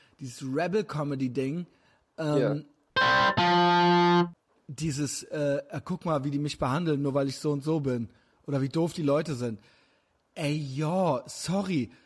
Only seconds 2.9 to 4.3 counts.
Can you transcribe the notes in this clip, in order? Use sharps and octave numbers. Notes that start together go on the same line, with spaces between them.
G3 C5
F3